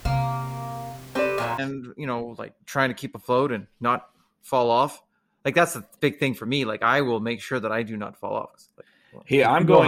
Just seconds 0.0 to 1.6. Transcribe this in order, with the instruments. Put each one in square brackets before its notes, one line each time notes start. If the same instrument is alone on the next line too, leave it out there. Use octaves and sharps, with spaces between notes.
[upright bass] C3 [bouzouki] A#3
[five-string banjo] C4 D5 [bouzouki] G4 A4 B4
[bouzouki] A#2 F#3 A3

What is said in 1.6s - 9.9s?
and you know like trying to keep afloat and not fall off. Like that's the big thing for me. Like I will make sure that I do not fall off. Like, hey, I'm going.